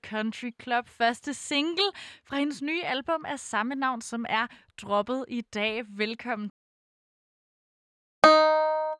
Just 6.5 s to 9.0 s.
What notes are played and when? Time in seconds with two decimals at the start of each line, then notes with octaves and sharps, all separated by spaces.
8.24 D#4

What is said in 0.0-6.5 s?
Country Club. Første single fra hendes nye album af samme navn, som er droppet i dag. Velkommen